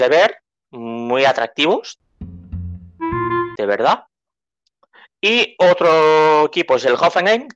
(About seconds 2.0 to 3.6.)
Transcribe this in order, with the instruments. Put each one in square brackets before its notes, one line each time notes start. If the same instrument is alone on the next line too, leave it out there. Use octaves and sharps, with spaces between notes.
[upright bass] F2
F2
[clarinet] E4
[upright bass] A#2 [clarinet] F4
[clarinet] F4